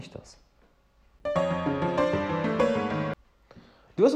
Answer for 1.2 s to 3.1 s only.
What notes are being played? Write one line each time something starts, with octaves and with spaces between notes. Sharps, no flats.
D5
F2 C#5 D#5
F2
C#3
F3
D4 C5 D5
G2
E3
A3
A#3 B4 C#5
G#2
D#3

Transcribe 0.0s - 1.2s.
ich das?